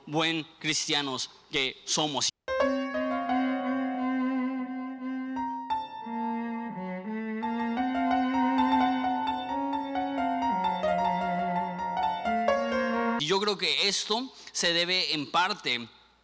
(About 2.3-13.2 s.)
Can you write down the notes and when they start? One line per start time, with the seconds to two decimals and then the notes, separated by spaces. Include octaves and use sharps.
2.48 C5
2.60 C4 C#5
2.94 C4 D#5
3.11 F5
3.29 C4 F#5
3.64 C4
3.98 C4
4.67 C4
5.01 C4
5.36 A#5
5.70 A5
6.04 A#3
6.74 F#3
7.09 A3
7.43 A#3 A5
7.59 A5
7.77 C4 F#5
7.95 F5
8.11 F#5
8.34 A#5
8.58 A5
8.72 A5
8.80 F#5
9.04 F#5
9.27 A5
9.49 C#4 A#5
9.73 A5
9.84 C#4
9.95 F#5
10.18 C4 F5
10.42 A#5
10.52 F#3
10.64 A5
10.83 D#5
10.88 F5
10.98 A#5
11.05 A5
11.21 F5
11.39 F5
11.56 A5
11.79 A#5
11.97 F#5
12.03 A5
12.25 A3 F5
12.48 C#5
12.60 A#3
12.72 C5
12.94 A#4